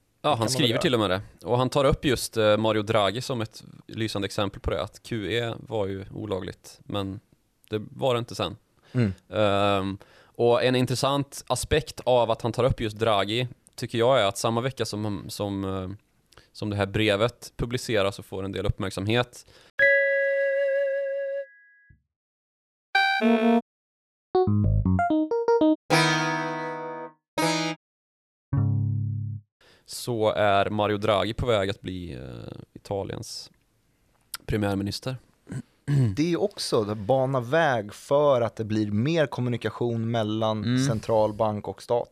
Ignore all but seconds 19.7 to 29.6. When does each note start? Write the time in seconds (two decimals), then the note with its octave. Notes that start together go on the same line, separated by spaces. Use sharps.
19.79 C#5 G#6 B6
22.95 G5
23.21 A3 A#3
23.40 A#3
24.35 F#4
24.47 G#2
24.64 G#1
24.86 F#2
24.99 F5
25.10 D#4
25.31 A#4
25.48 A#4
25.61 D#4
25.90 D#3 B3 E4
27.38 E3 D#4
28.53 G#2 C#3